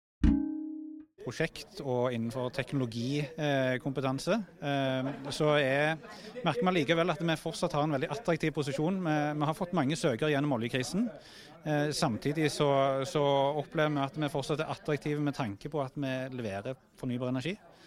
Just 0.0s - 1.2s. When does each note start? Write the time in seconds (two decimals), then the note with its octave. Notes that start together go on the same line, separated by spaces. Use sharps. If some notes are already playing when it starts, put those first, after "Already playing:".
0.24 C#4 D#4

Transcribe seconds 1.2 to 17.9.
prosjekt og innenfor teknologikompetanse. Eh, så er, merker vi likevel at vi fortsatt har en veldig attraktiv posisjon. Vi, vi har fått mange søkere gjennom oljekrisen. Eh, samtidig så, så opplever vi at vi fortsatt er attraktive med tanke på at vi leverer fornybar energi.